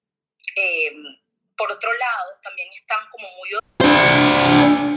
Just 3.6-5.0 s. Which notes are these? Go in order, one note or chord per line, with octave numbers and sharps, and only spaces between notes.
D4 C5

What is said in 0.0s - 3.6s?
Eh, por otro lado, también están como muy